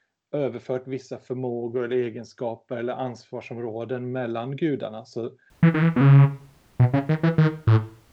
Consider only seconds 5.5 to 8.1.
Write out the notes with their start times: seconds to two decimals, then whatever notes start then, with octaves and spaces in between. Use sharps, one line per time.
5.63 E3
5.74 D#3
5.82 E3
5.96 B2
6.01 C#3
6.80 B2
6.94 C#3
7.09 D#3
7.23 E3
7.38 D#3
7.67 A2